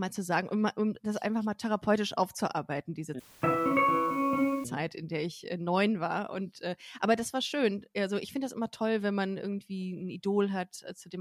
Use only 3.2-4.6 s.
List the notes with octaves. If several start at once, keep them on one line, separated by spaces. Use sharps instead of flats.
E3 E5
C#4
C#5
E3
C#4
C#4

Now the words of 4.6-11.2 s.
Zeit, in der ich äh, neun war. Und äh, aber das war schön. Also ich finde das immer toll, wenn man irgendwie ein Idol hat, äh, zu dem